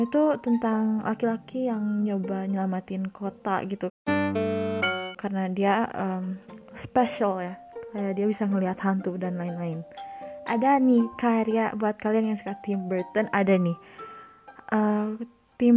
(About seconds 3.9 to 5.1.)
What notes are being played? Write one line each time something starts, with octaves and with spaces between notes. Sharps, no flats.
G2 D4
A3
F#3 F6 C#7 F#7